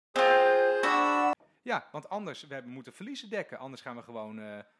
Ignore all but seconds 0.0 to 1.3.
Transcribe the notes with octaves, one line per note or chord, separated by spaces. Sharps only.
C4 F4 G#4 C5
D4 F#4 B5 E6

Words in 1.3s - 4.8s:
Ja, want anders, we hebben, moeten verliezen dekken. Anders gaan we gewoon, eh,